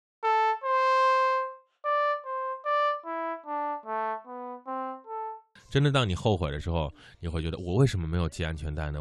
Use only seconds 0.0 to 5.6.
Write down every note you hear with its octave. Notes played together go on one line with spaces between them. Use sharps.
A4
C5
D5
C5
D5
E4
D4
A3
B3
C4
A4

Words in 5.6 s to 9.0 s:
真的，当你后悔的时候，你会觉得我为什么没有系安全带呢？